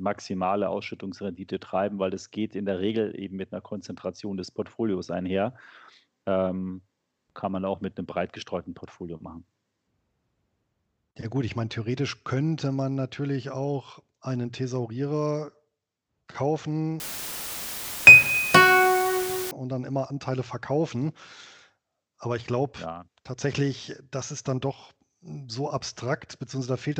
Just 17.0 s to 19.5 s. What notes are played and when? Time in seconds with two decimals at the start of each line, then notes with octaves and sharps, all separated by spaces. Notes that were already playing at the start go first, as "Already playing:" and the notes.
18.07 D#7
18.54 F#4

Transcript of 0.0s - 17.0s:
maximale Ausschüttungsrendite treiben, weil das geht in der Regel eben mit einer Konzentration des Portfolios einher. Ähm, kann man auch mit einem breit gestreuten Portfolio machen. Ja gut, ich meine, theoretisch könnte man natürlich auch einen Thesaurierer kaufen